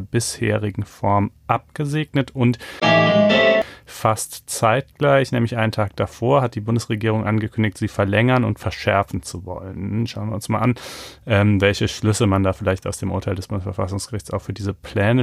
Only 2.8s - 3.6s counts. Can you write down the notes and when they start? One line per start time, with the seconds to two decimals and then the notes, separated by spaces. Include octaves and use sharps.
2.82 A1 D#4 E4 G4 F5 G#5
3.06 G#3
3.29 C3 A3 C#4 A4 E5 A5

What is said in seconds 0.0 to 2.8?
bisherigen Form abgesegnet und